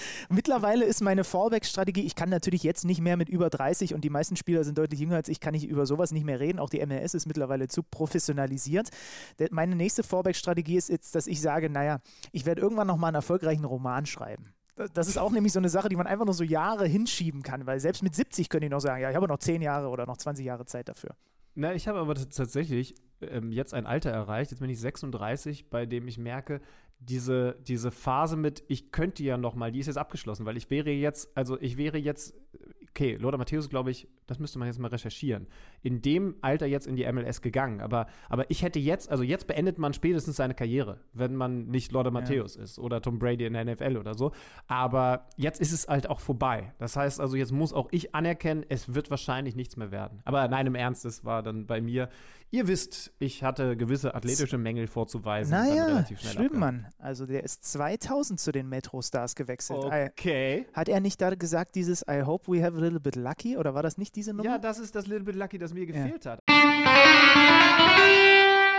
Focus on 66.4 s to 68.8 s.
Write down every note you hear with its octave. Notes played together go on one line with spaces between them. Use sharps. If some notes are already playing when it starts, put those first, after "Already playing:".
D4
C4
C#4
D#4
D4
C#4
D4
E4
F4
E4
F#4
G4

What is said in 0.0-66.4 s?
Mittlerweile ist meine Fallback-Strategie, ich kann natürlich jetzt nicht mehr mit über 30 und die meisten Spieler sind deutlich jünger als ich, kann ich über sowas nicht mehr reden. Auch die MLS ist mittlerweile zu professionalisiert. Meine nächste Fallback-Strategie ist jetzt, dass ich sage, naja, ich werde irgendwann nochmal einen erfolgreichen Roman schreiben. Das- ist auch nämlich so eine Sache, die man einfach noch so Jahre hinschieben kann, weil selbst mit 70 könnte ich noch sagen, ja, ich habe noch 10 Jahre oder noch 20 Jahre Zeit dafür. Na, ich habe aber tatsächlich ähm, jetzt ein Alter erreicht, jetzt bin ich 36, bei dem ich merke, diese, diese Phase mit, ich könnte ja noch mal, die ist jetzt abgeschlossen, weil ich wäre jetzt, also ich wäre jetzt, okay, Lothar Matthäus, glaube ich, das müsste man jetzt mal recherchieren, in dem Alter jetzt in die MLS gegangen, aber, aber ich hätte jetzt, also jetzt beendet man spätestens seine Karriere, wenn man nicht Lothar Matthäus ist oder Tom Brady in der NFL oder so, aber jetzt ist es halt auch vorbei. Das heißt also, jetzt muss auch ich anerkennen, es wird wahrscheinlich nichts mehr werden. Aber nein, im Ernst, es war dann bei mir, ihr wisst, ich hatte gewisse athletische Mängel vorzuweisen. Naja. Schlümann, also der ist 2000 zu den Metro Stars gewechselt. Okay. Hat er nicht da gesagt, dieses I hope we have a little bit lucky? Oder war das nicht diese Nummer? Ja, das ist das Little Bit Lucky, das mir gefehlt hat.